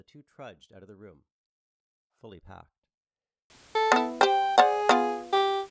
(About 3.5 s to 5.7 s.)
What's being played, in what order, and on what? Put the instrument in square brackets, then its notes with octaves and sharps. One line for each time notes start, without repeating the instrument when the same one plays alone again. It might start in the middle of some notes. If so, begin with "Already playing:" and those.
[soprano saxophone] A4
[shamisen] B3 E4
[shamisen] G4 C5 [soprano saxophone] G5
[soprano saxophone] G#4 [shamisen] C5 D5 F#5
[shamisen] B3 F4
[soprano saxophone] G4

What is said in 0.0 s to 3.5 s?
two trudged out of the room, fully packed.